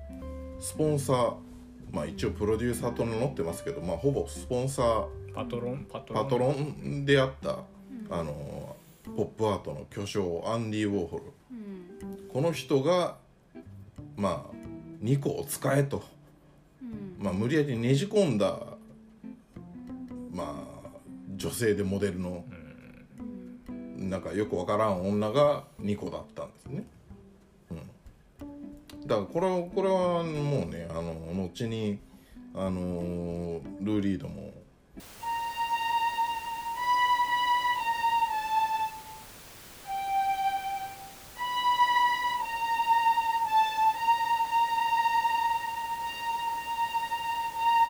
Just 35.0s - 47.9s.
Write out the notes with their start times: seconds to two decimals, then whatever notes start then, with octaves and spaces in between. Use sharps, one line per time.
35.25 A#5
36.80 B5
37.31 B5
37.82 A#5
38.33 A5
39.87 G5
41.41 B5
42.44 A#5
43.47 A5
43.99 A#5
44.49 A#5
46.03 A#5
46.55 A#5
47.58 A#5